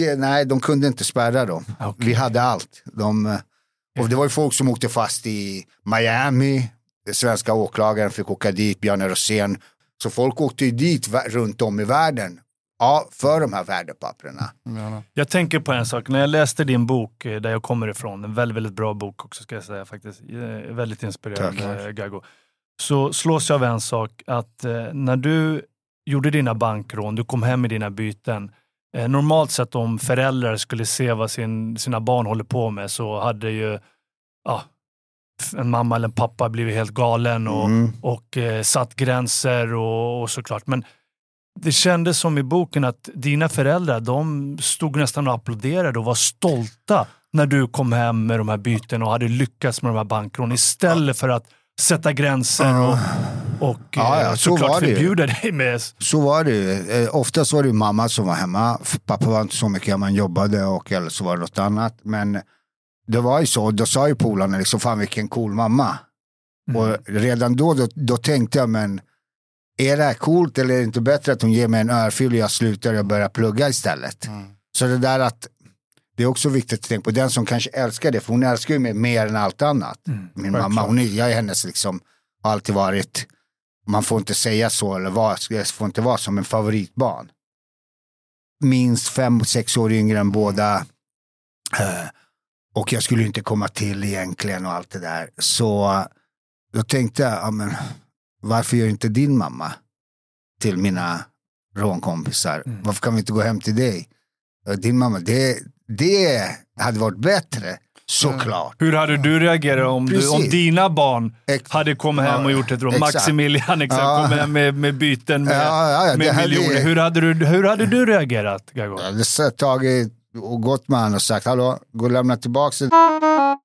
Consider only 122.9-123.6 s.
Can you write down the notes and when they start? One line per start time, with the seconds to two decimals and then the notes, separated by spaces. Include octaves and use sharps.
122.92 E4
123.07 D#4
123.22 D#4
123.37 C#4